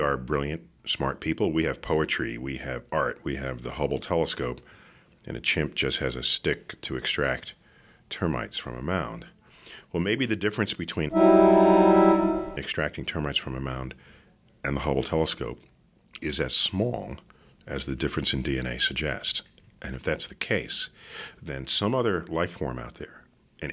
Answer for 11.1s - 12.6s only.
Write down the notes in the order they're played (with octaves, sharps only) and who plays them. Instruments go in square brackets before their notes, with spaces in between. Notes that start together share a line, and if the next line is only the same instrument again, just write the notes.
[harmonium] F#3 G3 D#4 E4 E5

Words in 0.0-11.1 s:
are brilliant, smart people, we have poetry, we have art, we have the Hubble telescope, and a chimp just has a stick to extract termites from a mound? Well, maybe the difference between